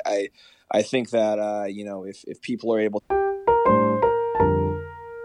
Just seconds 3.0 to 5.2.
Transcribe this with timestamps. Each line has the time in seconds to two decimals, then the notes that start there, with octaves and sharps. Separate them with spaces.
3.10 G4 G5
3.47 A#4 A#5
3.65 A2 G3 D4 C5 C6
4.02 A#4 A#5
4.35 A5
4.40 F2 D3 G3 A#4 A#5